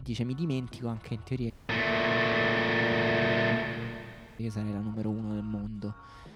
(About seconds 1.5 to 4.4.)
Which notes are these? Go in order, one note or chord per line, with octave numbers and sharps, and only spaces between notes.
A#2 A3